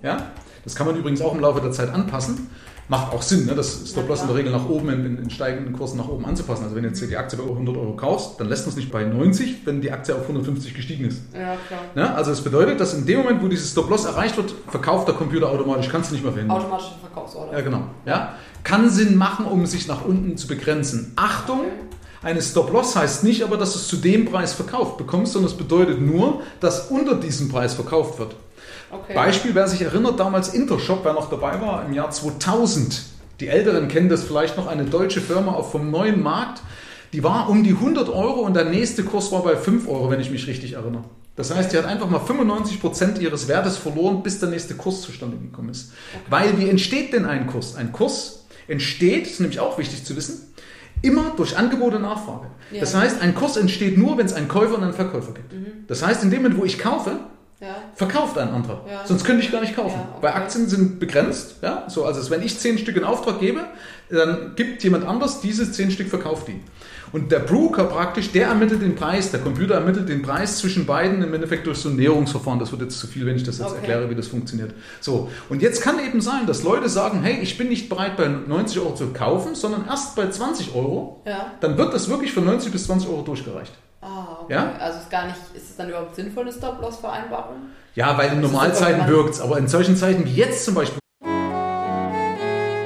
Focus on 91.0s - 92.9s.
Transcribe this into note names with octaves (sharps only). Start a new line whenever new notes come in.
F#2 C#3 G#3 E4
F#4
F#2 D#3 A3
A4
A2 F#3 A3 G#4